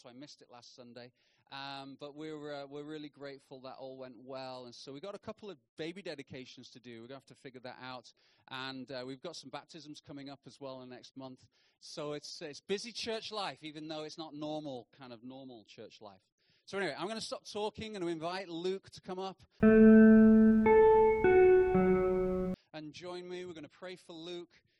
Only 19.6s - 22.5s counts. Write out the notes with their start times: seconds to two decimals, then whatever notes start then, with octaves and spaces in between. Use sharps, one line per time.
19.63 A3
20.66 A4
21.24 F#4
21.75 F#3